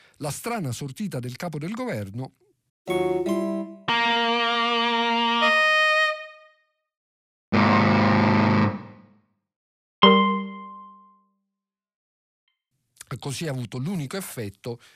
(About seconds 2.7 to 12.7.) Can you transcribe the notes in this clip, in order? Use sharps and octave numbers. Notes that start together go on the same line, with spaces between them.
D#2 F#3 F4 C#6
G3 E4 C6
A#3
D#5
G#2 A#3
G3 A#4 C6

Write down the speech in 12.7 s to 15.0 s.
ha così avuto l'unico effetto